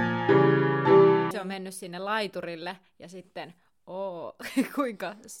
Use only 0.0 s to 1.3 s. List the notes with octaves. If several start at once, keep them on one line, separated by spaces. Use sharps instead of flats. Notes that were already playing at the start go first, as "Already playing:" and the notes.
Already playing: A#2 F3 G#5
C#3 E3 G3
C3 E3 G3 A5